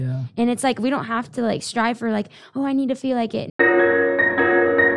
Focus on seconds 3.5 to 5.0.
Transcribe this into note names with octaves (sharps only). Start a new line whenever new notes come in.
C#4 F4 A#4 C#5 A#6
G#6
A#6
C#4 F4 A#4 C#5 G#6
A#6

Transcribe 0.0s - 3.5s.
Yeah. And it's like we don't have to like strive for like, oh, I need to feel like it.